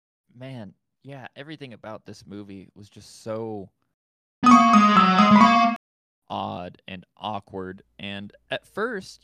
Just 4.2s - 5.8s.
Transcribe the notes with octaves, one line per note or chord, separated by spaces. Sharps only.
B3 D#6
A#3 C#6
G#3 D#6
F#3 E6
G#3 D#6
G#3
B5
A#3 C#6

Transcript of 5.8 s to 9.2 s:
odd and awkward. And at first,